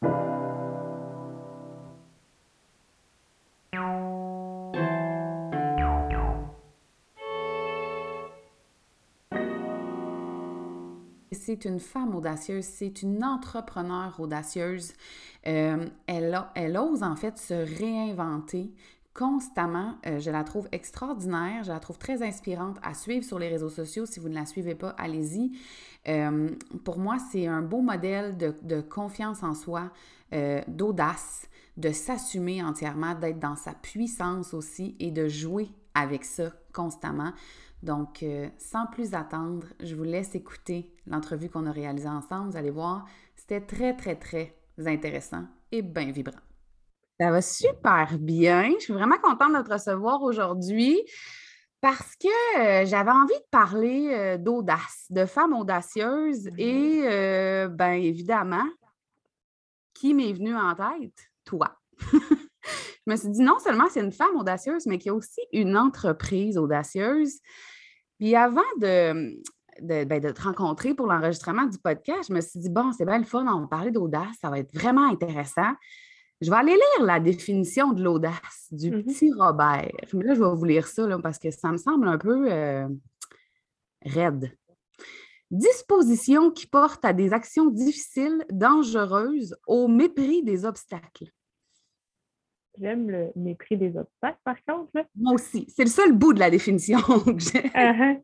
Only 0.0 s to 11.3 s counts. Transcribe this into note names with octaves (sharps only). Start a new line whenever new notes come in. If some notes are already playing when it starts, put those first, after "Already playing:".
C3 E3 D4 B4 D#5 F5
F#3
E3 C5 A5
D3
D2
A1
E2 A4 C#5
F2 G3 A#3 F#4 D#5 A#6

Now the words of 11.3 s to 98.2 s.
c'est une femme audacieuse, c'est une entrepreneur audacieuse. Euh, elle, elle ose en fait se réinventer constamment. Euh, je la trouve extraordinaire, je la trouve très inspirante à suivre sur les réseaux sociaux. Si vous ne la suivez pas, allez-y. Euh, pour moi, c'est un beau modèle de, de confiance en soi, d'audace de s'assumer entièrement, d'être dans sa puissance aussi et de jouer avec ça constamment. Donc, euh, sans plus attendre, je vous laisse écouter l'entrevue qu'on a réalisée ensemble. Vous allez voir, c'était très, très, très intéressant et bien vibrant. Ça va super bien. Je suis vraiment contente de te recevoir aujourd'hui parce que euh, j'avais envie de parler euh, d'audace, de femmes audacieuses et, bien évidemment, qui m'est venu en tête? Toi. je me suis dit, non seulement c'est une femme audacieuse, mais qu'il y a aussi une entreprise audacieuse. Puis avant de, ben, de, te rencontrer pour l'enregistrement du podcast, je me suis dit, bon, c'est bien le fun, on va parler d'audace, ça va être vraiment intéressant. Je vais aller lire la définition de l'audace du mm-hmm. petit Robert. Mais là, je vais vous lire ça parce que ça me semble un peu euh, raide. Disposition qui porte à des actions difficiles, dangereuses, au mépris des obstacles. J'aime le mépris des obstacles, par contre. Moi aussi. C'est le seul bout de la définition que j'ai. Uh